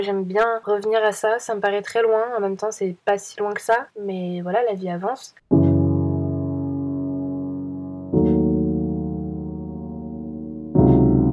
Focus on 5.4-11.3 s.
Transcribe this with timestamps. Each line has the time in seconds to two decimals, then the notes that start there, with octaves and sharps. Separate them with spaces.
5.51 F#2 C#3 E3
8.13 D#2 D#3 F#3 A3
10.75 C#2 C3 D#3 F#3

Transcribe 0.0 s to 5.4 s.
J'aime bien revenir à ça. Ça me paraît très loin. En même temps, c'est pas si loin que ça. Mais voilà, la vie avance.